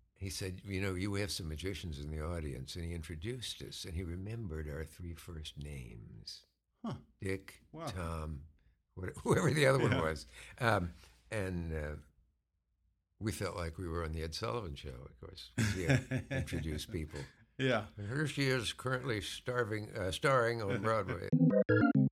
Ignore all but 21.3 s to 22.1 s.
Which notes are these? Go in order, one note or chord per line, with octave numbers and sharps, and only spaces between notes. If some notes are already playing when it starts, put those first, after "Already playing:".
D#3 E3 B3 C4
G3 B4 C5 D#5
A2 D#4 A4 B4 F6 G#6
A#3 C#4 D4 F5 F6
C#3 G#3 C4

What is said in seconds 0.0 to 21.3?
he said, You know, you have some magicians in the audience. And he introduced us, and he remembered our three first names Huh. Dick, Wow. Tom, whoever the other one was. Um, and uh, we felt like we were on the Ed Sullivan Show, of course. He introduced people. Yeah. And here she is, currently starving, uh, starring on Broadway.